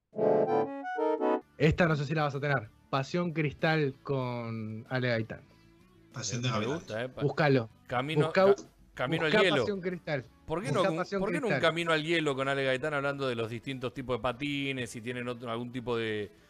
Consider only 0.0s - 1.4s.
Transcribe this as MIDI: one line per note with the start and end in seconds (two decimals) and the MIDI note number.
0.15 0.43 47
0.15 0.43 50
0.15 0.43 53
0.15 0.43 56
0.15 0.43 57
0.47 0.62 45
0.47 0.62 50
0.47 0.62 59
0.47 0.62 65
0.47 0.62 69
0.47 0.62 79
0.63 0.81 61
0.83 0.97 78
0.98 1.14 63
0.98 1.14 69
0.98 1.14 70
1.20 1.34 59
1.20 1.34 61
1.20 1.34 63
1.20 1.34 66
1.20 1.34 69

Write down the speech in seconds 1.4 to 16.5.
Esta no sé si la vas a tener. Pasión Cristal con Ale Gaitán. Pasión de gusta, ¿eh? Pa- Búscalo. Camino, busca- ca- camino al hielo. Pasión Cristal. ¿Por qué, no, un- Pasión por qué no un Cristal. camino al hielo con Ale Gaitán hablando de los distintos tipos de patines, si tienen otro- algún tipo de